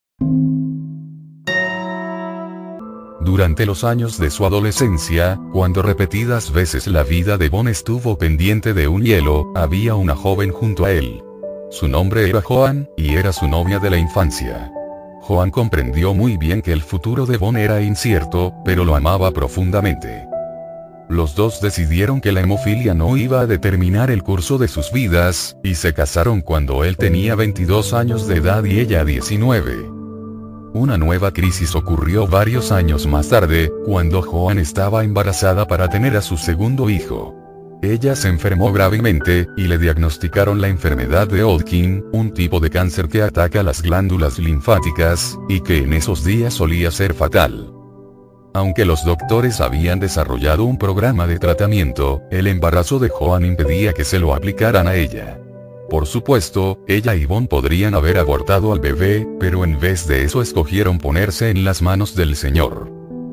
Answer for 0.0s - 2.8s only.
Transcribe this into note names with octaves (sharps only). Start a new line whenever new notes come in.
D#3 C4
F#3 E4 A#5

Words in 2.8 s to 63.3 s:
Durante los años de su adolescencia, cuando repetidas veces la vida de Bon estuvo pendiente de un hielo, había una joven junto a él. Su nombre era Joan, y era su novia de la infancia. Joan comprendió muy bien que el futuro de Bon era incierto, pero lo amaba profundamente. Los dos decidieron que la hemofilia no iba a determinar el curso de sus vidas, y se casaron cuando él tenía 22 años de edad y ella 19. Una nueva crisis ocurrió varios años más tarde, cuando Joan estaba embarazada para tener a su segundo hijo. Ella se enfermó gravemente, y le diagnosticaron la enfermedad de Hodgkin, un tipo de cáncer que ataca las glándulas linfáticas, y que en esos días solía ser fatal. Aunque los doctores habían desarrollado un programa de tratamiento, el embarazo de Joan impedía que se lo aplicaran a ella. Por supuesto, ella y Bon podrían haber abortado al bebé, pero en vez de eso escogieron ponerse en las manos del Señor.